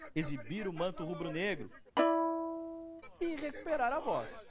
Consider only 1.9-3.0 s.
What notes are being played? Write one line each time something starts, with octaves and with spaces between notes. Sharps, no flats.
E4 D5 B5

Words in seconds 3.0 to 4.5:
e recuperar a voz.